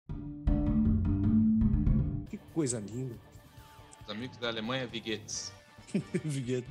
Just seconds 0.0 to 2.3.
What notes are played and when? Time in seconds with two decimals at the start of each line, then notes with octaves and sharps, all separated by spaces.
0.09 D3
0.47 D3
0.66 A2
0.85 F2
1.05 G2
1.23 A2
1.61 C3
1.73 D3
1.86 C3
1.99 G2